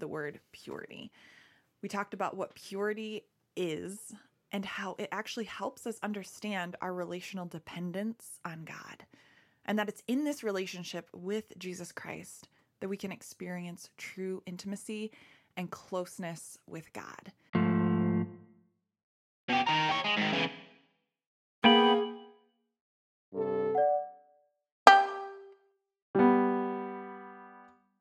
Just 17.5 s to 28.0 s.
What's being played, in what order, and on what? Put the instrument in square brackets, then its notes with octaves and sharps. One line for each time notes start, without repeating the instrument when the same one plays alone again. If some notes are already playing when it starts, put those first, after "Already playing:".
[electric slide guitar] G#2 F3 A3
[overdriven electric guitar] B2 G4
D#3 A#4
G4 C#5
G#3
G#2 D#3
C#3 E3
[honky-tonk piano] A#3 [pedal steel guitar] B3 G5 B5 [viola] G#4
[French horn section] G2 C3 A4
[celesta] D5 F#5
[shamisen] G4
[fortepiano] G3 B3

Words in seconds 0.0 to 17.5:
the word purity. We talked about what purity is and how it actually helps us understand our relational dependence on God. And that it's in this relationship with Jesus Christ that we can experience true intimacy and closeness with God.